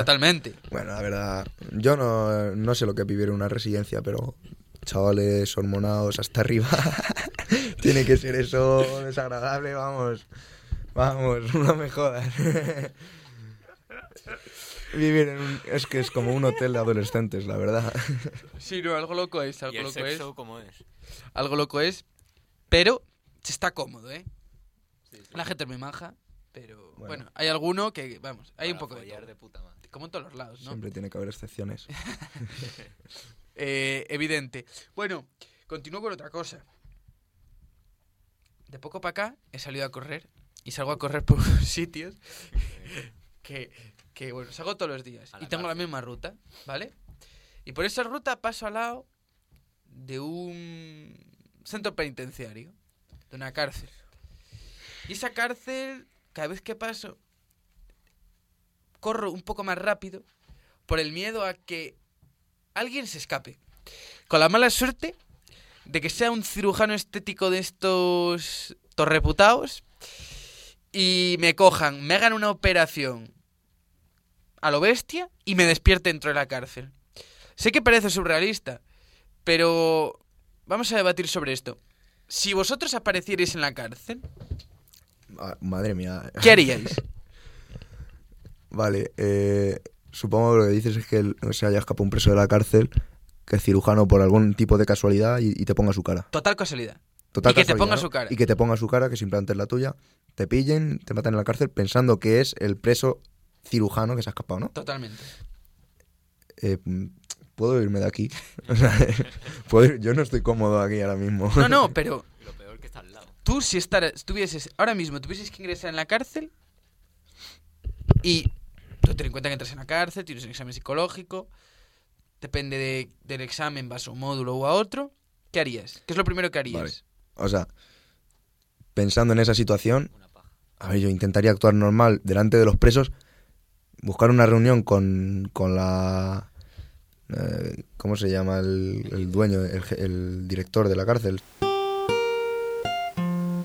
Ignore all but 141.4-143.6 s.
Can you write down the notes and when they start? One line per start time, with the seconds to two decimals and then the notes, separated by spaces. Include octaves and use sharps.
141.62 G4
142.09 A#4
142.85 F5
143.17 F3